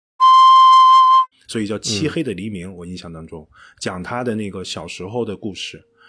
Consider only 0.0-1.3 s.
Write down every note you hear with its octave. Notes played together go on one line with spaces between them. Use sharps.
C6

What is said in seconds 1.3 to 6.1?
所以叫《漆黑的黎明》。我印象当中讲他的那个小时候的故事。